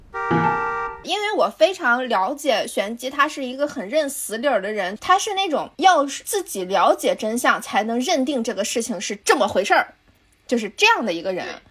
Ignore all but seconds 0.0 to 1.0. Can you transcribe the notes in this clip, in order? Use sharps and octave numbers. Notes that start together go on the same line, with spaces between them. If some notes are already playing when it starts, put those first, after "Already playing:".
G4 A#4
E3 A#3
A5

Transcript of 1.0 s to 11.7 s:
因为我非常了解玄机，他是一个很认死理儿的人，他是那种要自己了解真相才能认定这个事情是这么回事儿，就是这样的一个人。